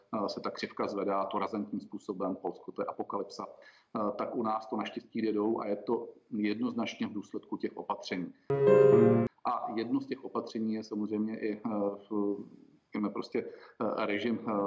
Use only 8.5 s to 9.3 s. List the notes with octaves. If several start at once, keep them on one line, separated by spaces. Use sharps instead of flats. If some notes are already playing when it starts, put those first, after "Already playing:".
Already playing: C#3
G3 C5
A#2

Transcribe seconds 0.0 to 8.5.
se ta křivka zvedá to razantním způsobem, Polsko to je apokalypsa, tak u nás to naštěstí jdou a je to jednoznačně v důsledku těch opatření.